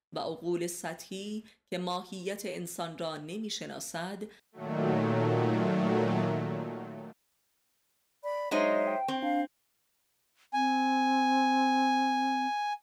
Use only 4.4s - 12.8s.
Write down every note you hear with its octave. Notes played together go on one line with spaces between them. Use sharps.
A#2 D#3 F#3 A3
D5 B5
F#3 G#3 D#4 C5 C#5 D#5 E5
G5
C4
D4 F5
C4 G#5